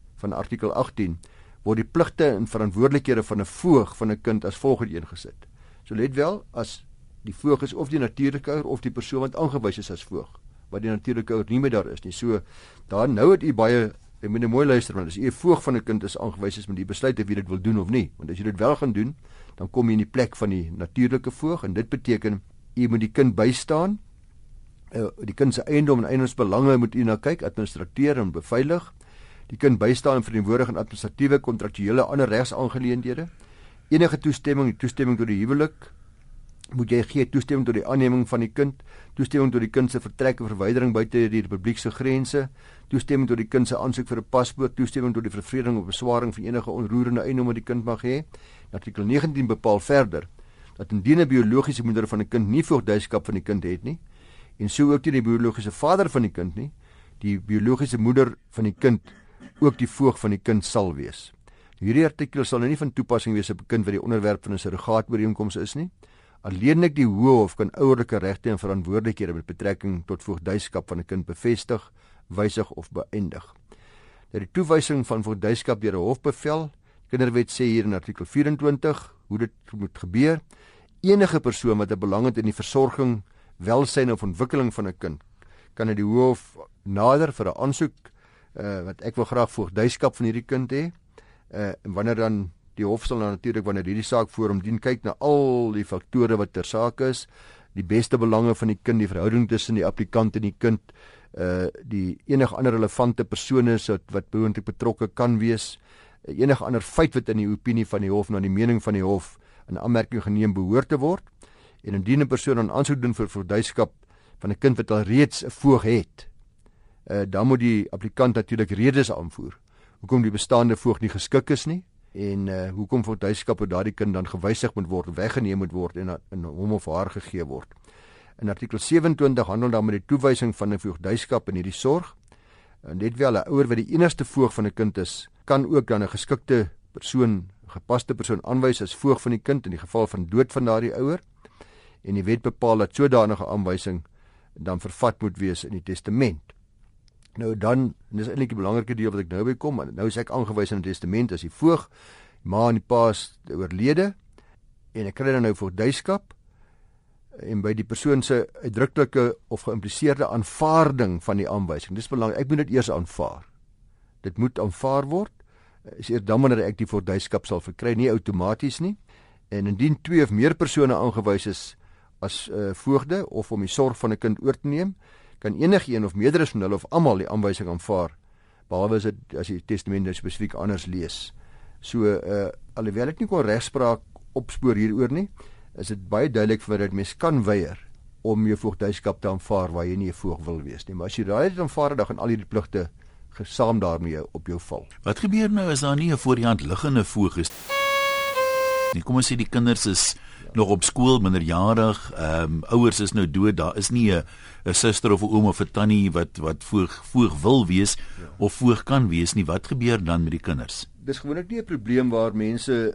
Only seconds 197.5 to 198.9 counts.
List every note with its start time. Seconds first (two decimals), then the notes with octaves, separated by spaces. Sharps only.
197.69 C#5
198.35 C5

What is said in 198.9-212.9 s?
nie? Kom ons sê die kinders is ja. nog op skool, minderjarig, ehm um, ouers is nou dood, daar is nie 'n 'n suster of 'n oom of 'n tannie wat wat voog voog wil wees ja. of voog kan wees nie. Wat gebeur dan met die kinders? Dis gewoonlik nie 'n probleem waar mense